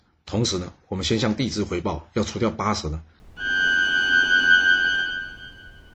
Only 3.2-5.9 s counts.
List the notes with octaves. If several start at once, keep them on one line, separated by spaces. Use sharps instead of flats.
F#6 G6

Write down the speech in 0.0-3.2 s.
同时呢，我们先向帝之回报，要除掉八蛇呢，